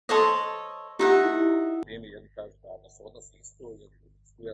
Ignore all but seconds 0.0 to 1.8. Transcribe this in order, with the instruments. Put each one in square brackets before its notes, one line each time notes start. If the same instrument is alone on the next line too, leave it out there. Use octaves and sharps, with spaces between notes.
[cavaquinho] A4 C#5 D#5 [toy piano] C5 F#5 C6
[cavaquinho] D#4 E5 F#5 [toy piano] F4 G4
[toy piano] E4